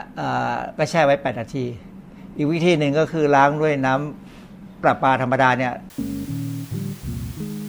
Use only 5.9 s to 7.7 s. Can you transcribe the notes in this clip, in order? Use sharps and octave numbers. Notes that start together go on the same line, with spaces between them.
G1 G#3 A#3 C#4
A#2 D#3 C#4
A2 D3 F3 G3
C2 F2 A#2
D#3 G#3